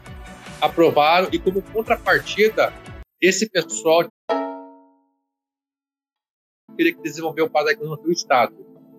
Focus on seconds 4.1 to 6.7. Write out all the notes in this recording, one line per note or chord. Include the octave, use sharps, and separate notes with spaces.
C#4 A#4 E5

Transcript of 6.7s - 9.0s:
teria que desenvolver o padrão seu estado,